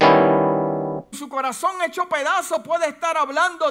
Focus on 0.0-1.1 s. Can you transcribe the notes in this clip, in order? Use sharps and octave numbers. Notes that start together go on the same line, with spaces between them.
D#3 G3 B3 C#4 E4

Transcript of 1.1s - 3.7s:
su corazón hecho pedazo puede estar hablando